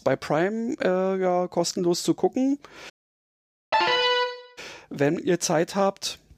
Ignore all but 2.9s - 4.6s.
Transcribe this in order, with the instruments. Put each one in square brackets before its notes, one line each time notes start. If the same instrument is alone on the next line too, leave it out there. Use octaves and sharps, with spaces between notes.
[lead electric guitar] A5
F4
B4